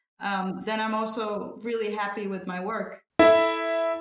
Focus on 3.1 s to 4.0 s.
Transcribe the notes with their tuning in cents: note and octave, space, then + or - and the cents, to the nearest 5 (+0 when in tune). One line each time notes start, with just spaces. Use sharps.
E4 +0 A4 -5 E5 +0